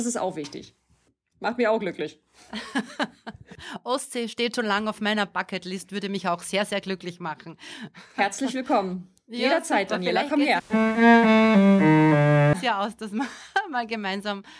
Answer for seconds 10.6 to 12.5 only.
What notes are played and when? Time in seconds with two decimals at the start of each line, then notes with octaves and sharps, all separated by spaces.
10.71 A3
10.99 A#3
11.27 A3
11.54 G3
11.83 D#3
12.11 D3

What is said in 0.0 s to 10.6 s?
ist auch wichtig. Macht mich auch glücklich. Ostsee steht schon lange auf meiner Bucketlist, würde mich auch sehr, sehr glücklich machen. Herzlich willkommen. Ja, Jederzeit, super. Daniela, Vielleicht komm her.